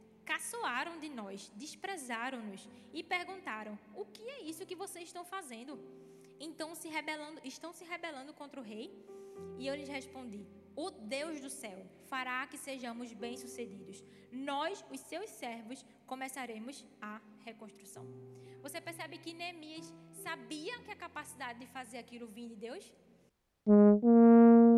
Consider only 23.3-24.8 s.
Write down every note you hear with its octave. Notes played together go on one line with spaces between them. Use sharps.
G#3
A#3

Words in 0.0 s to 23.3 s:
caçoaram de nós, desprezaram-nos e perguntaram: O que é isso que vocês estão fazendo? Então se rebelando, estão se rebelando contra o rei? E eu lhes respondi: o Deus do céu fará que sejamos bem-sucedidos. Nós, os seus servos, começaremos a reconstrução. Você percebe que Neemias sabia que a capacidade de fazer aquilo vinha de Deus?